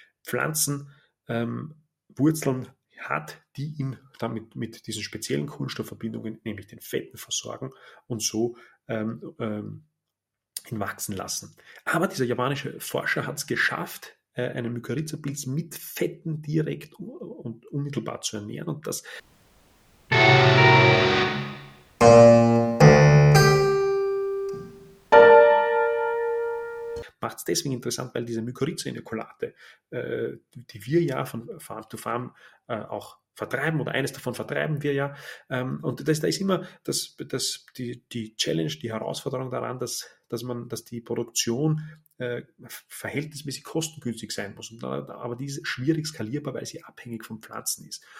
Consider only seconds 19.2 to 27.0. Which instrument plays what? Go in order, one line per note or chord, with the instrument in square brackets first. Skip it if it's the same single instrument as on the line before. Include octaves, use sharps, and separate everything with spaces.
[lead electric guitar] C#2 F#4 [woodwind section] A2 C3 [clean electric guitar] A4
[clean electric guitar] A#4
[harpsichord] A#2
D2
G4
[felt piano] A#4 D5 A5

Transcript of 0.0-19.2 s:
Pflanzenwurzeln ähm, hat, die ihn damit mit diesen speziellen Kohlenstoffverbindungen, nämlich den Fetten, versorgen und so ähm, ähm, ihn wachsen lassen. Aber dieser japanische Forscher hat es geschafft, äh, einen Mykorrhiza-Pilz mit Fetten direkt und unmittelbar zu ernähren. Und das